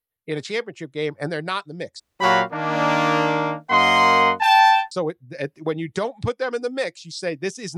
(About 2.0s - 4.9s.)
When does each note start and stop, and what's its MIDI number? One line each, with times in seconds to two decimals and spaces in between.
2.21 2.42 46
2.21 2.42 54
2.21 2.42 66
2.21 2.42 67
2.21 2.42 77
2.21 2.42 83
2.52 3.55 51
2.52 3.55 58
2.52 3.55 62
3.70 4.31 42
3.70 4.31 58
3.70 4.31 75
3.70 4.31 78
3.70 4.31 84
4.41 4.81 79
4.41 4.81 81